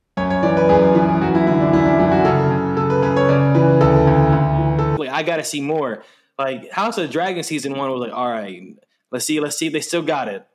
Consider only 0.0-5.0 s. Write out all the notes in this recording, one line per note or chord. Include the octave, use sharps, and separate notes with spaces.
F#2 C#5
C#5
E3 D5
B4
F#2 G#4
E3
F#2 F#4
E4
D3 E4
D4
F#2 E4
D4
F#2 E4
F#4
C#3 A4
C#3
C#3 A4
B4
C#3 B4
C#5
C#3 D5
E3 B4
D2 A4
D2
D2
E3
A4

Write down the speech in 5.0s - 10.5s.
Like I got to see more. Like House of the Dragon season one was like, all right, let's see, let's see they still got it.